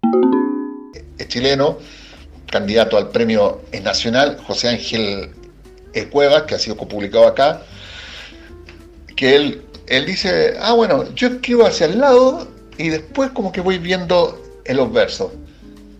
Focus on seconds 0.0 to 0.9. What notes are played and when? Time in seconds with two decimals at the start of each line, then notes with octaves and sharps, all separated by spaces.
0.03 A#3
0.13 F#4
0.23 C4
0.33 D4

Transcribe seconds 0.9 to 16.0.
chileno, candidato al premio nacional, José Ángel Cuevas, que ha sido publicado acá, que él, él dice, ah, bueno, yo escribo hacia el lado y después como que voy viendo en los versos.